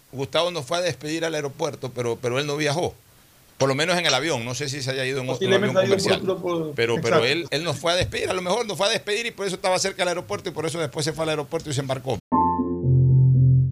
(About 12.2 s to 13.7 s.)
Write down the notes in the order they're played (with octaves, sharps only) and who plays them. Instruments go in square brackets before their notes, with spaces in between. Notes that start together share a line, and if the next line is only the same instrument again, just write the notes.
[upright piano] F2 A5 C6
F2
F1
F1
F1